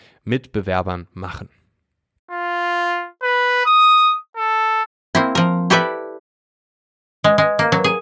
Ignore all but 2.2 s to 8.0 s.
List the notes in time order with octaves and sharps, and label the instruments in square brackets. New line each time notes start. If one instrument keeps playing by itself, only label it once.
[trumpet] F4
B4
D#6
A4
[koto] A#3 C4 E4
F3 A#4
E4 G4 A4 B4 D5 E5
G#3
G#3
A#3
F#3
G#4